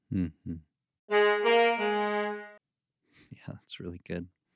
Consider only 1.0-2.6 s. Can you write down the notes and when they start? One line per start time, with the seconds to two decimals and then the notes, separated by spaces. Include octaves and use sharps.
1.11 G#3
1.44 A#3
1.79 G#3